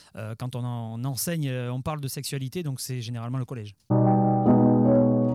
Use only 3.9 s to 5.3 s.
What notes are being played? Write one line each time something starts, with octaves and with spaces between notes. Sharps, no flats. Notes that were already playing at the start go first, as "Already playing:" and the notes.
Already playing: B2 G3 B3 D#4
G5
B2 G#3 B3 D#4
C#5